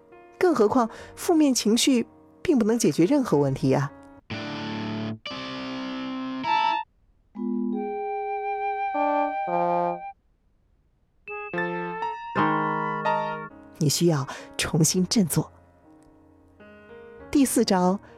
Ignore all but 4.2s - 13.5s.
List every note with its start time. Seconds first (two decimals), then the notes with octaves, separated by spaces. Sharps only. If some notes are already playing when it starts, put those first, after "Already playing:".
4.31 A2 D4
5.27 C4 D5
6.44 E4 A5 A#5
7.35 G#3 B3 F4
7.73 G#4 G5
8.95 D4 D#5
9.48 F3
11.28 G#4 E7
11.53 F3 A4 A6
12.02 A#5
12.36 D#3 G#3 C5 B5 C#6 F6 A6
13.05 A#4 D#5 A5 A#5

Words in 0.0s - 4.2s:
更何况，负面情绪并不能解决任何问题啊！